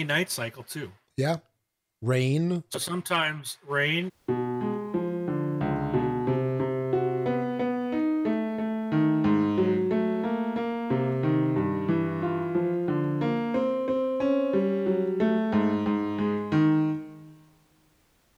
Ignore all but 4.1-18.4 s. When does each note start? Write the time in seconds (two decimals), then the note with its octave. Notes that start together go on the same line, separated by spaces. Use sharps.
4.28 B2
4.61 G#3
4.94 F3
5.28 D3
5.61 C#2
5.94 B2
6.27 C3
6.60 C3
6.93 F#4
7.26 B3
7.59 B3
7.92 D#4
8.25 A3
8.58 A3
8.92 D#3
9.24 G#2
9.58 F#3
9.91 A3
10.23 A#3
10.56 A#3
10.90 C3
11.23 D#3
11.56 G2
11.89 E3
12.22 F4
12.55 F3
12.88 D3
13.21 A#3
13.54 C4
13.88 C4
14.20 C#4
14.53 G3
14.86 F#3
15.20 A3
15.52 G#2
15.86 G#2
16.18 G#3
16.52 D#3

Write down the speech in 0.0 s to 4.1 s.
night cycle too. yeah, rain. So sometimes rain,